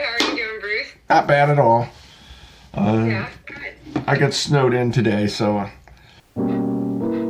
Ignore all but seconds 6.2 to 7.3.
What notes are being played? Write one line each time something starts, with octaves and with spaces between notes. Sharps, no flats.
B2 G3 A#3 C#4 G4
A#3 E4 B4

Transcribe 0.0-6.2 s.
How are you doing, Bruce? Not bad at all. Uh, Yeah, good. I got snowed in today, so uh,